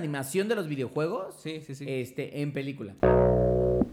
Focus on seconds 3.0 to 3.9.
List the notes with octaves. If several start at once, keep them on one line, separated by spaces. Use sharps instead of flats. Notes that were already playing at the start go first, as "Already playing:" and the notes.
B1 D#4 C#5 E5 A#5